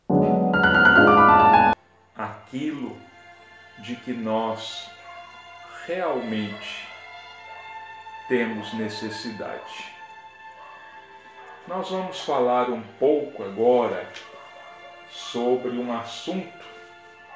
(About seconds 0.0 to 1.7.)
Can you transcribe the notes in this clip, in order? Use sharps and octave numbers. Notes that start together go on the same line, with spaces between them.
F#2 D3 G#3 B3 D4
F6
F#6
F6
F#6
G#2 G#3 D4 F4 F6
D6
B5
A5
A5
G#5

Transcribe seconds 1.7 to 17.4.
aquilo de que nós realmente temos necessidade. Nós vamos falar um pouco agora sobre um assunto